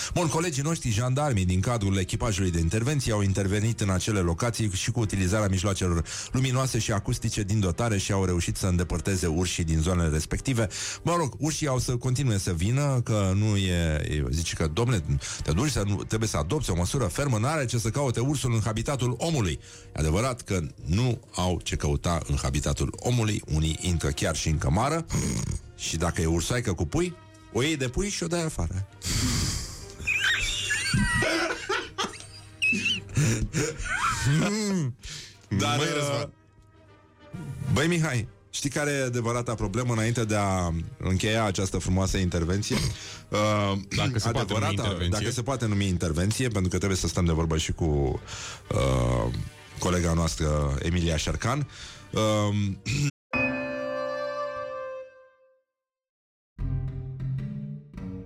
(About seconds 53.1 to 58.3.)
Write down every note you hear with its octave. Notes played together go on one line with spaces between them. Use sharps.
C2 C5 D5 D#7
F#1 C3
C3
C3 B3
D3 G#3
A1 F#2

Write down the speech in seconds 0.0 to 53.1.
Bun, colegii noștri jandarmii din cadrul echipajului de intervenție Au intervenit în acele locații Și cu utilizarea mijloacelor luminoase și acustice din dotare Și au reușit să îndepărteze urșii din zonele respective. Mă rog, urșii au să continue să vină Că nu e... e- Zice că, domne, te duci să nu, trebuie să adopți o măsură fermă N-are ce să caute ursul în habitatul omului. E adevărat că nu au ce căuta în habitatul omului Unii intră chiar și în cămară Și dacă e ursoaică cu pui O iei de pui și o dai afară Dar, Băi, uh, Răzvan. Băi, Mihai, știi care e adevărata problemă înainte de a încheia această frumoasă intervenție? Uh, Dacă se poate adevărata- numi intervenție. Dacă se poate numi intervenție, pentru că trebuie să stăm de vorbă și cu uh, colega noastră Emilia Șercan. Um,